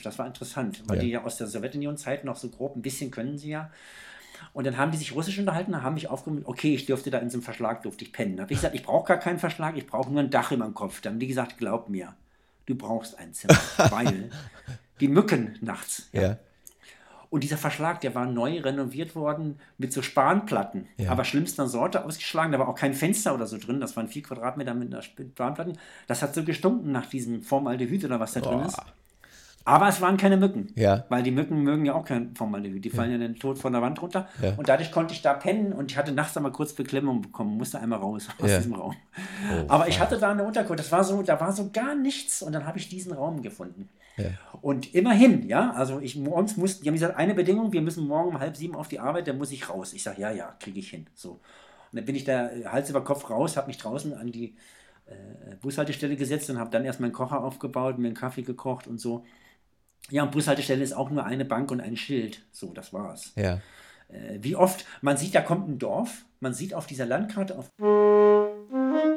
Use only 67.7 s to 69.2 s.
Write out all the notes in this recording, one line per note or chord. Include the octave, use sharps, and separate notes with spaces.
G#3
C4
D#4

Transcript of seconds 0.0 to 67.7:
Das war interessant, weil ja. die ja aus der Sowjetunion-Zeit noch so grob ein bisschen können sie ja. Und dann haben die sich Russisch unterhalten, haben mich aufgerufen, okay, ich dürfte da in so einem Verschlag, durfte ich pennen. Da habe ich gesagt, ich brauche gar keinen Verschlag, ich brauche nur ein Dach über dem Kopf. Dann haben die gesagt, glaub mir, du brauchst ein Zimmer, weil die Mücken nachts. Ja. Und dieser Verschlag, der war neu renoviert worden mit so Spanplatten, ja. aber schlimmster Sorte ausgeschlagen. Da war auch kein Fenster oder so drin. Das waren vier Quadratmeter mit einer Spanplatten. Das hat so gestunken nach diesem Formaldehyd oder was da Boah. drin ist. Aber es waren keine Mücken. Ja. Weil die Mücken mögen ja auch kein Formaldehyd. Die fallen ja, ja dann tot von der Wand runter. Ja. Und dadurch konnte ich da pennen und ich hatte nachts einmal kurz Beklemmung bekommen, musste einmal raus aus diesem Raum. Oh, Aber ich hatte da eine Unterkunft. Das war so, da war so gar nichts und dann habe ich diesen Raum gefunden. Und immerhin, ja, also ich morgens musste, die haben gesagt, eine Bedingung, wir müssen morgen um halb sieben auf die Arbeit, dann muss ich raus. Ich sage, ja, ja, kriege ich hin. So. Und dann bin ich da Hals über Kopf raus, habe mich draußen an die äh, Bushaltestelle gesetzt und habe dann erst meinen Kocher aufgebaut, mir einen Kaffee gekocht und so. Ja, und Bushaltestelle ist auch nur eine Bank und ein Schild. So, das war's. Ja. Äh, wie oft, man sieht, da kommt ein Dorf, man sieht auf dieser Landkarte, auf